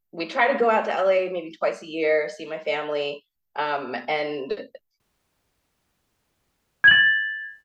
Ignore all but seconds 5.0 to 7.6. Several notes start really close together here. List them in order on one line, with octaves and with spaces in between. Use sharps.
G#6 F#7 A6